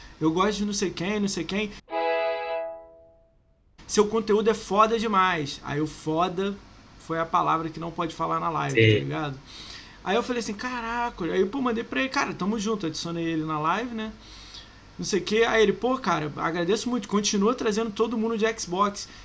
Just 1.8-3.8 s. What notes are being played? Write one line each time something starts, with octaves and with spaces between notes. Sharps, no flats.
E4 G#4 B4 E5 G#5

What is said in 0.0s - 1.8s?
Eu gosto de não sei quem, não sei quem.